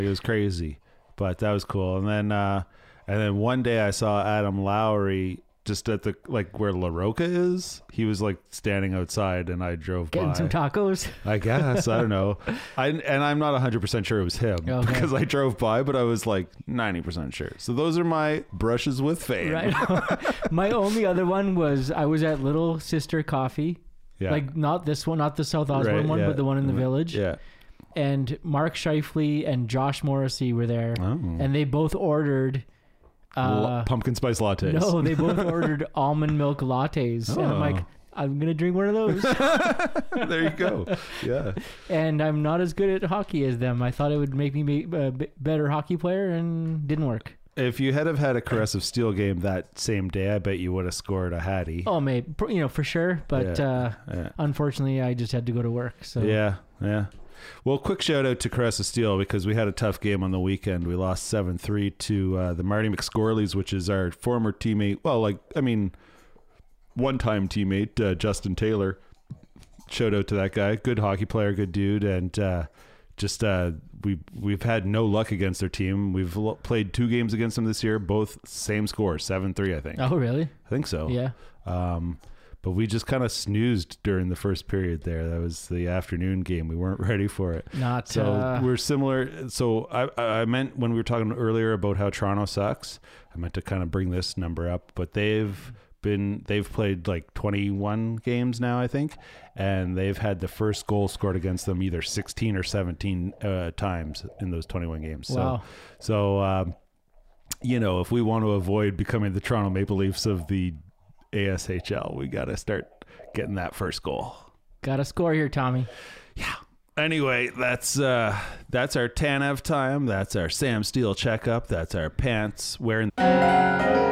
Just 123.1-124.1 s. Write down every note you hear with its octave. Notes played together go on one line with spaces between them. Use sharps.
C#3 F#3 C4 F#5
F5
F#5
C#3 G#3 C4 D#5
A#4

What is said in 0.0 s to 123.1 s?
it was crazy, but that was cool. And then, uh, and then one day I saw Adam Lowry just at the like where La Roca is. He was like standing outside, and I drove by. Getting by. some tacos. I guess I don't know. I and I'm not 100 percent sure it was him Okay. because I drove by, but I was like 90 percent sure. So those are my brushes with fame. Right. My only other one was I was at Little Sister Coffee. Yeah. Like not this one, not the South Osborne Right, one, yeah. but the one in the mm-hmm. village. Yeah. And Mark Scheifele and Josh Morrissey were there, Oh. and they both ordered. Uh, pumpkin spice lattes. no, they both ordered almond milk lattes, and I'm Oh. like, I'm gonna drink one of those. there you go. Yeah. and I'm not as good at hockey as them. I thought it would make me be a b- better hockey player, and didn't work. If you had have had a caress of steel game that same day, I bet you would have scored a hattie. Oh, maybe you know for sure, but Yeah, uh, yeah. unfortunately, I just had to go to work. So Yeah, yeah. Well, quick shout out to Caressa Steel because we had a tough game on the weekend. We lost seven three to uh, the Marty McScorleys, which is our former teammate. Well, like I mean, one time teammate uh, Justin Taylor. Shout out to that guy, good hockey player, good dude, and uh, just uh, we we've had no luck against their team. We've lo- played two games against them this year, both same score, seven three, I think. Oh, really? I think so. Yeah. Um, but we just kind of snoozed during the first period there. That was the afternoon game. We weren't ready for it. Not, so uh, we're similar. So I, I meant when we were talking earlier about how Toronto sucks, I meant to kind of bring this number up. But they've been they've played like 21 games now, I think, and they've had the first goal scored against them either 16 or 17 uh, times in those 21 games. So, Wow. So. Um, you know, if we want to avoid becoming the Toronto Maple Leafs of the ASHL, we got to start getting that first goal. Got to score here, Tommy. Anyway, that's uh that's our Tanev time. That's our Sam Steele checkup. That's our pants wearing